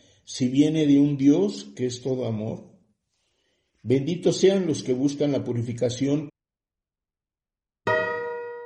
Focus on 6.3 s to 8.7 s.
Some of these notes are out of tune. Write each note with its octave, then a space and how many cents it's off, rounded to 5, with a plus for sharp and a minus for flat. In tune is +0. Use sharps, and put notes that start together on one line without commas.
A#4 +45 D#5 +15